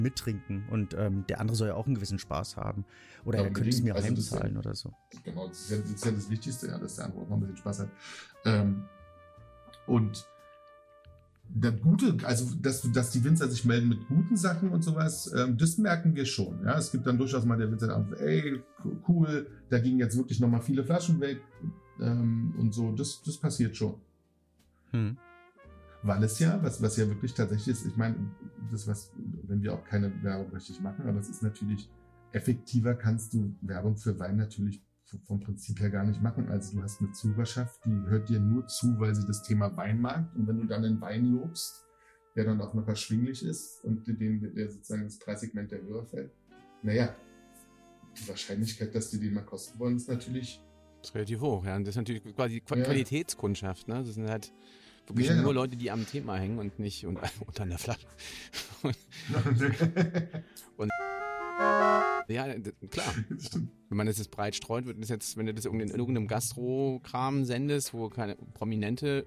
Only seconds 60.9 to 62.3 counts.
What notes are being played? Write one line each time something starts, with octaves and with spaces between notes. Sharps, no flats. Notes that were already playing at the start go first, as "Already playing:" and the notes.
Already playing: F5
G4
G#4
F4
G#3 C#5
F#4 E5
G#4 F5